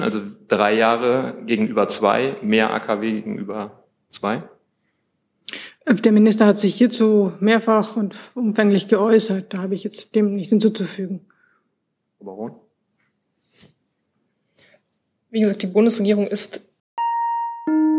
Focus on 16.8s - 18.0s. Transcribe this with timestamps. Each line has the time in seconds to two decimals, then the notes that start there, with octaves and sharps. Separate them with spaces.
16.98 A#5
17.67 D#4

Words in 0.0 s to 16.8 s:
Also drei Jahre gegenüber zwei, mehr AKW gegenüber zwei? Der Minister hat sich hierzu mehrfach und umfänglich geäußert. Da habe ich jetzt dem nicht hinzuzufügen. Warum? Wie gesagt, die Bundesregierung ist